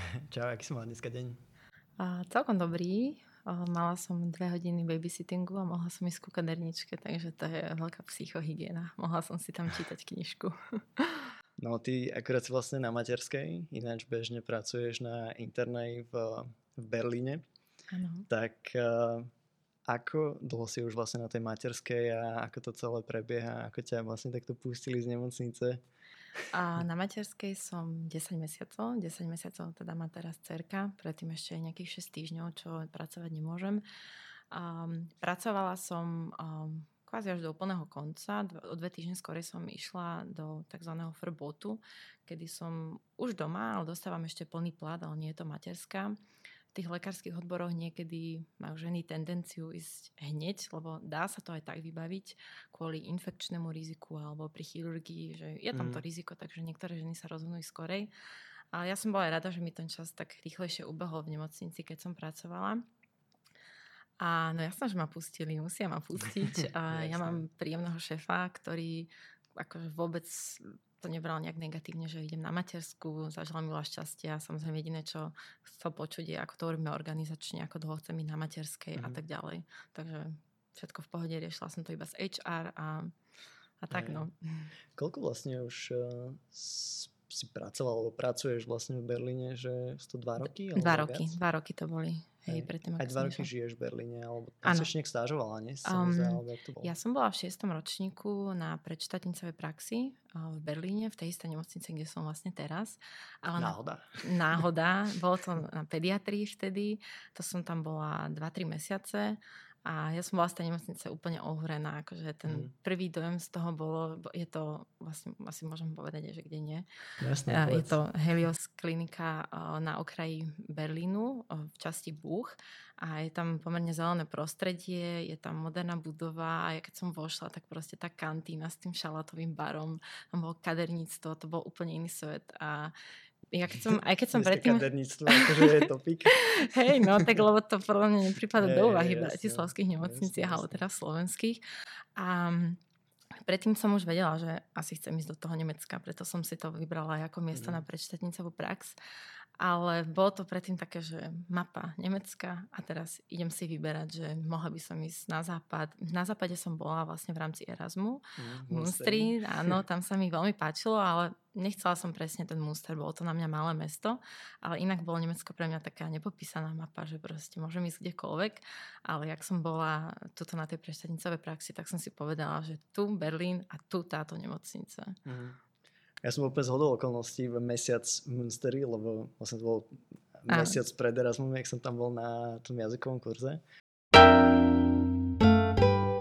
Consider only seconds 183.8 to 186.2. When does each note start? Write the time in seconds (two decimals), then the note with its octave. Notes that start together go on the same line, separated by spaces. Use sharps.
184.14 F2 C4 D4 F4 A#4 E5 G5
185.40 F#2 A3 F5
185.77 G2 G4 B4